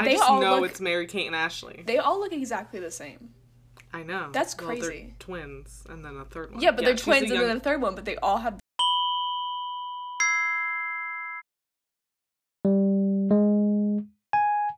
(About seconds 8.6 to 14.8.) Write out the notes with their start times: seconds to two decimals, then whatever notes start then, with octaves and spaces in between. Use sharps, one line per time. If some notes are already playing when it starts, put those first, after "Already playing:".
8.79 B5 F#7 G7
10.20 E6 G#6 C7
12.65 G3
13.31 G#3
14.33 G#5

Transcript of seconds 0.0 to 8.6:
I They just all know look. it's Mary Kate and Ashley. They all look exactly the same. I know. That's Well, they're crazy. twins, and then a third one. Yeah, but they're twins a and young- then a third one, but they all have